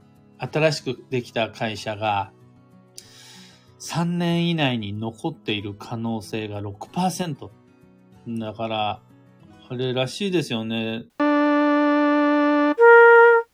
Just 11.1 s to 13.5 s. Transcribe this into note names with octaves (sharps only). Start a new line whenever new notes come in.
D4
A#4